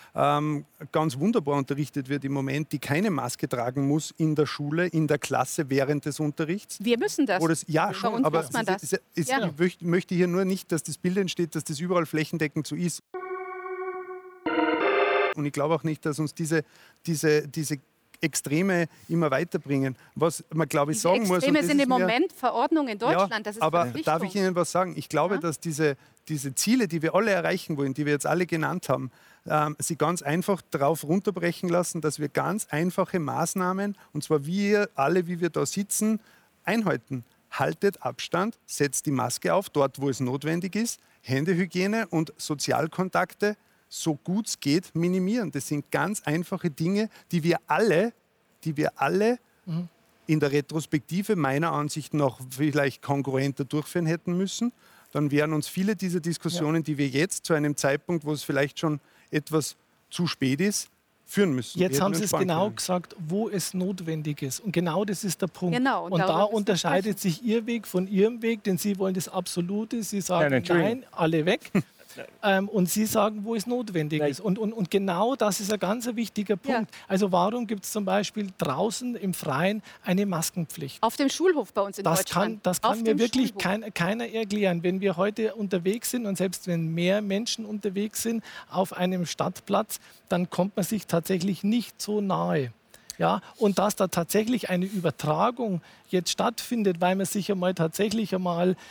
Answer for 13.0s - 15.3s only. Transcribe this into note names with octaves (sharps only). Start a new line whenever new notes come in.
F#4
D#4 E4 A#4 B4 F5
G4 G#4 C5 D5 F5 A5